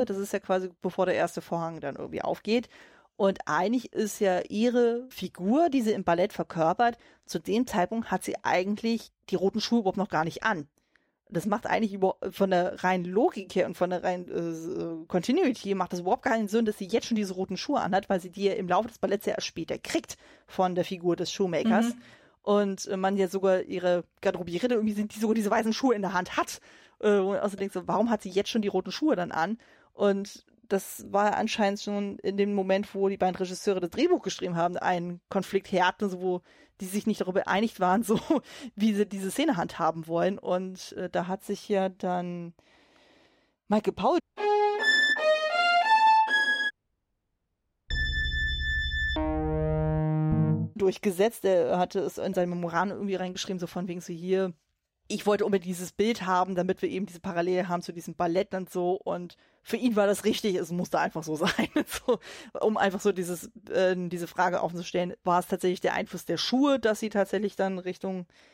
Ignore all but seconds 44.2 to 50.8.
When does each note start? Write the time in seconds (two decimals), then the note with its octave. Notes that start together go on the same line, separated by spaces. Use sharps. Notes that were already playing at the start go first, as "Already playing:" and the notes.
44.39 G#4
44.82 A6
45.21 D#5
45.54 F5
45.86 A5
46.28 G#6
47.90 D1 B1 A6
49.16 D#3
50.32 G#2 E3 A3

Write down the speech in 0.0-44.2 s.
das ist ja quasi bevor der erste Vorhang dann irgendwie aufgeht. Und eigentlich ist ja ihre Figur, die sie im Ballett verkörpert, zu dem Zeitpunkt hat sie eigentlich die roten Schuhe überhaupt noch gar nicht an das macht eigentlich über, von der reinen Logik her und von der reinen äh, Continuity macht das überhaupt keinen Sinn, dass sie jetzt schon diese roten Schuhe anhat, weil sie die ja im Laufe des Balletts ja erst später kriegt von der Figur des Shoemakers. Mhm. Und äh, man ja sogar ihre Garderobiere irgendwie sind, die sogar diese weißen Schuhe in der Hand hat. Äh, und also denkst so, warum hat sie jetzt schon die roten Schuhe dann an? Und das war anscheinend schon in dem Moment, wo die beiden Regisseure das Drehbuch geschrieben haben, ein Konflikt herten, so wo die sich nicht darüber einig waren, so wie sie diese Szene handhaben wollen. Und äh, da hat sich ja dann Michael Paul